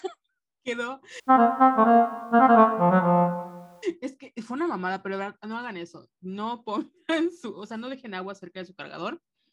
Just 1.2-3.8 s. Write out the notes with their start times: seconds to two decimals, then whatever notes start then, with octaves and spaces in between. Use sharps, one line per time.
1.29 C4
1.37 A#3
1.60 C4
1.78 A3
1.85 A#3
2.33 A#3
2.40 C4
2.48 A#3
2.56 A3
2.80 F3
2.91 F#3
3.01 F3